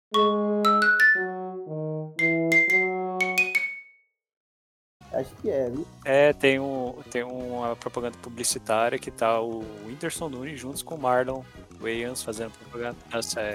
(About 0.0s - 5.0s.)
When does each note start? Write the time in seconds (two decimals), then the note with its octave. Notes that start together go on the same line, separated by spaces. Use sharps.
0.14 G#3 C#6
0.65 E6
0.82 F#6
1.00 A6
1.16 F#3
1.67 D#3
2.18 E3 C7
2.52 C7
2.69 F#3 C7
3.21 C#7
3.38 D#7
3.55 C#7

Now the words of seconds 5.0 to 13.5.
Acho que é. viu? É, tem, um, tem uma propaganda publicitária que tá o Whindersson Nunes juntos com o Marlon Wayans fazendo propaganda da série.